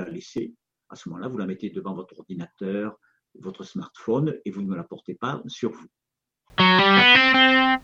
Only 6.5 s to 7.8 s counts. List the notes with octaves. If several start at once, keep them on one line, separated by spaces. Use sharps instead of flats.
F#3
G3
B3
C4
C4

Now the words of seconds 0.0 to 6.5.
la laissez. À ce moment-là, vous la mettez devant votre ordinateur, votre smartphone, et vous ne la portez pas sur vous.